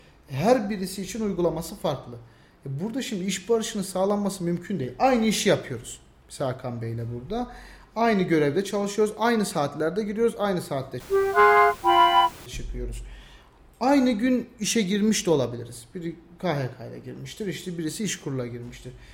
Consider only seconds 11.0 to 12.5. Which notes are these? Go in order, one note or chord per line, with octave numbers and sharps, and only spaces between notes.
G4
G#4 F5 C6 F#6
F4 G5 B5